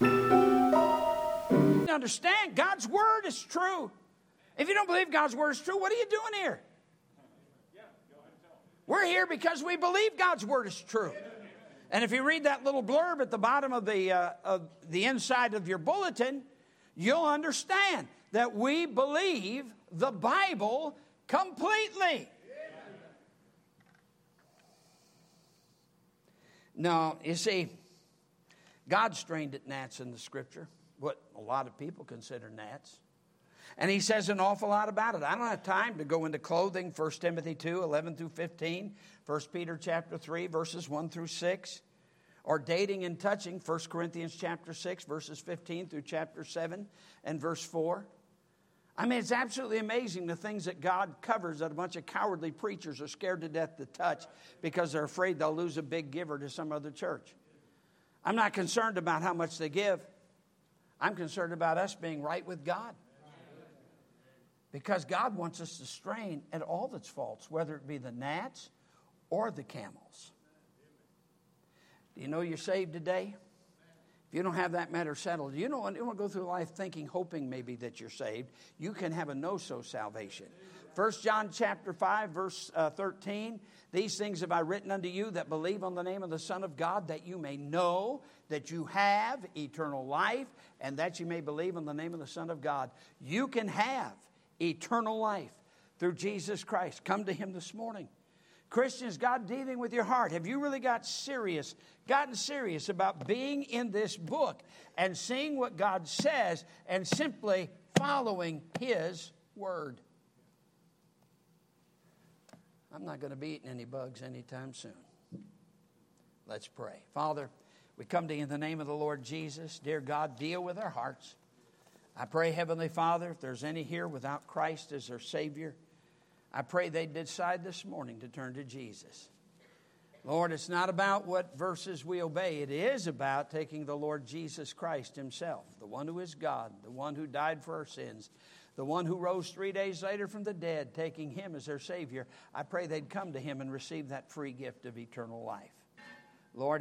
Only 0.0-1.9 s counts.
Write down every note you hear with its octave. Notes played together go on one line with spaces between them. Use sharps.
B2 G4 E6 A6 E7
C4 F#4 G4 F#5 G5
D#5 E5 A#5
D3 D#3 F#3 G3 A#3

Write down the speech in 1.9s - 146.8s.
to understand God's word is true. If you don't believe God's word is true, what are you doing here? We're here because we believe God's word is true. And if you read that little blurb at the bottom of the, uh, of the inside of your bulletin, you'll understand that we believe the Bible completely. No, you see, God strained at gnats in the scripture, what a lot of people consider gnats. And he says an awful lot about it. I don't have time to go into clothing, 1 Timothy 2, 11 through 15, 1 Peter chapter 3, verses 1 through 6, or dating and touching, 1 Corinthians chapter 6, verses 15 through chapter 7 and verse 4. I mean, it's absolutely amazing the things that God covers that a bunch of cowardly preachers are scared to death to touch because they're afraid they'll lose a big giver to some other church. I'm not concerned about how much they give. I'm concerned about us being right with God. Because God wants us to strain at all that's false, whether it be the gnats or the camels. Do you know you're saved today? If you don't have that matter settled, you don't, you don't go through life thinking, hoping maybe that you're saved. You can have a know-so salvation. 1 John chapter 5, verse uh, 13. These things have I written unto you that believe on the name of the Son of God, that you may know that you have eternal life, and that you may believe on the name of the Son of God. You can have eternal life through Jesus Christ. Come to Him this morning. Christians, God dealing with your heart. Have you really got serious, gotten serious about being in this book and seeing what God says and simply following His word? I'm not going to be eating any bugs anytime soon. Let's pray. Father, we come to you in the name of the Lord Jesus. Dear God, deal with our hearts. I pray, Heavenly Father, if there's any here without Christ as their Savior, I pray they decide this morning to turn to Jesus. Lord, it's not about what verses we obey. It is about taking the Lord Jesus Christ Himself, the one who is God, the one who died for our sins, the one who rose three days later from the dead, taking Him as their Savior. I pray they'd come to Him and receive that free gift of eternal life. Lord,